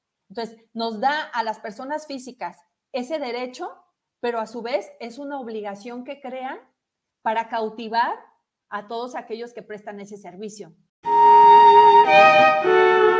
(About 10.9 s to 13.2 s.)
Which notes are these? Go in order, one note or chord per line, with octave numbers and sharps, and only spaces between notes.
G#4 A#5
D#5 G5
F#4 A4